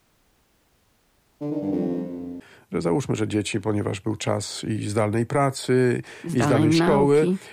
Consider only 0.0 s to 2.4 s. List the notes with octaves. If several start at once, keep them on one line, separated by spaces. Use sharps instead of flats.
D3
D#3
G2
F2